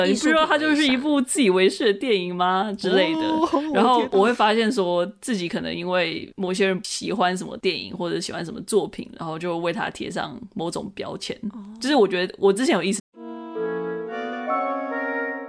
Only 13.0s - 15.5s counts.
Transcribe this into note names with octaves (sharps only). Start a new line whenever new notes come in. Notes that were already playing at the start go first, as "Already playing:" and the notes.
A#3 E4
C#2 F3 C#4 A4
B3 F#4 D5 F5
C4 C#4 C#5 D#5 F#5 C#6 E6
A#4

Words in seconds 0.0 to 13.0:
你不知道它就是一部自以为是的电影吗？之类的。然后我会发现说自己可能因为某些人喜欢什么电影或者喜欢什么作品，然后就为他贴上某种标签。就是我觉得我之前有意识。